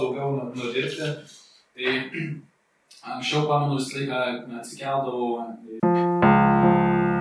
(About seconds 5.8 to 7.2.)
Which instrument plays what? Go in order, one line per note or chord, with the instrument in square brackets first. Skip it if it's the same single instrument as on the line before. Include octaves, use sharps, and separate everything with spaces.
[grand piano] F3
C#2
F3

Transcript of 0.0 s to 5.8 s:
daugiau nu, nudirbti. Tai anksčiau, pamenu, visą laiką atsikeldavau,